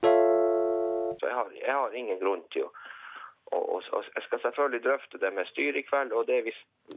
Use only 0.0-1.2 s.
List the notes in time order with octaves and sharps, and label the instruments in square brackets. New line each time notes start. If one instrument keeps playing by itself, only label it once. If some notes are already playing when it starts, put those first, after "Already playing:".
[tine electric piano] F4 A4 C#5 E5 F5